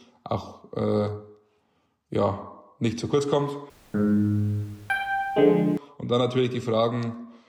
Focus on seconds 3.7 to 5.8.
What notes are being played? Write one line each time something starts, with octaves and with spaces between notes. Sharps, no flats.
G#2
G5
D3 F3 G#3